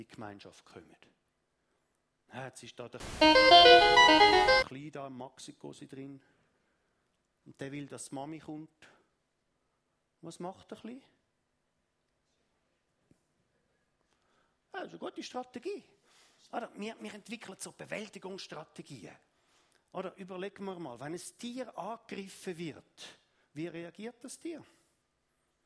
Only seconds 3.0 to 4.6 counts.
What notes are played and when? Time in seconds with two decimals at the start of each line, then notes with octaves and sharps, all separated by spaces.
3.21 D#4
3.35 C5
3.51 F4
3.65 B4
3.81 G#4
3.97 B5
4.08 D#4
4.20 G#4
4.33 F#4
4.48 C5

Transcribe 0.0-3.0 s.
die Gemeinschaft kommen? Ja, jetzt ist da der